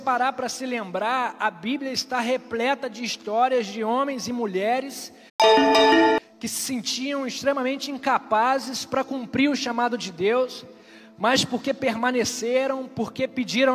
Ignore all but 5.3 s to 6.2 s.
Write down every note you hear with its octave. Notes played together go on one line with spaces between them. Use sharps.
A4 E5 A5
C#4
A4 E5 A5
E4